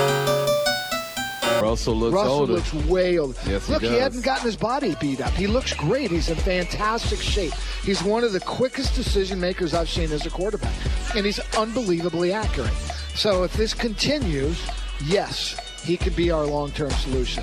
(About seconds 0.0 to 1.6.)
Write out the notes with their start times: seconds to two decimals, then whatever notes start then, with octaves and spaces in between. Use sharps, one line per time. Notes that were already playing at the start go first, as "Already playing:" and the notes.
Already playing: C#3 F#3 A#3 C#4
0.08 G5
0.27 D5
0.47 D5
0.66 F#5
0.92 E5
1.17 G5
1.42 A#2 F#3 C#4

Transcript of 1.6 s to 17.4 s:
Russell looks Russell older. looks way older. Yes, Look, he, he, hasn't gotten his body beat up. He looks great. He's in fantastic shape. He's one of the quickest decision makers I've seen as a quarterback, and he's unbelievably accurate. So if this continues, yes, he could be our long-term solution.